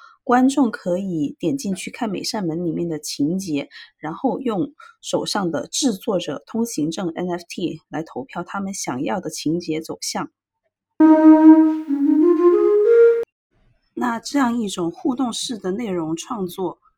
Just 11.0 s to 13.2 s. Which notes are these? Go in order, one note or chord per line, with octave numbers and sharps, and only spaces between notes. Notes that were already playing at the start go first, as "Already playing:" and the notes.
Already playing: D#4
C#4
D#4
F4
F4
G#4
A#4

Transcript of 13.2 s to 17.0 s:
那这样一种互动式的内容创作